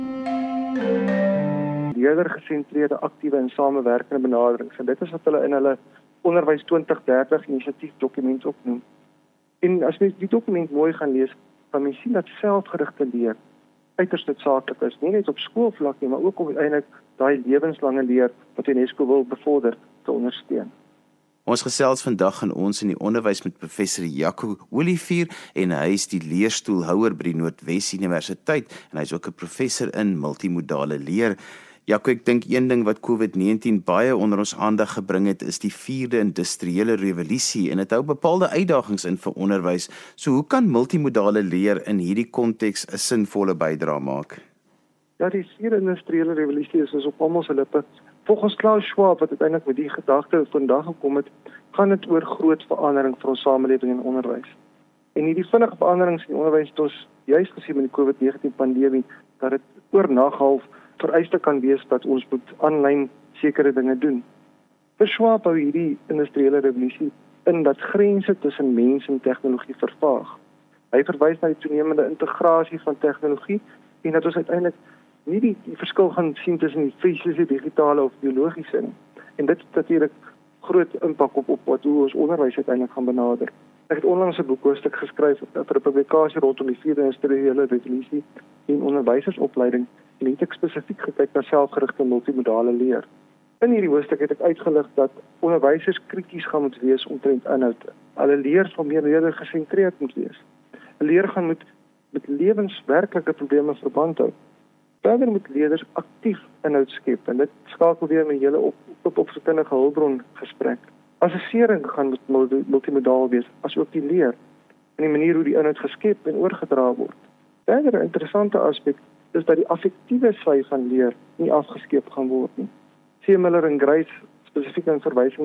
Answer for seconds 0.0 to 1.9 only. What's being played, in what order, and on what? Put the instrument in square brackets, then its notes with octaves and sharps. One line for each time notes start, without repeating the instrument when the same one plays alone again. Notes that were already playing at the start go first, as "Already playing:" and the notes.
Already playing: [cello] C4
[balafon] F5
C5
[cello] G3 [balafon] A#4
[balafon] D5
[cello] D3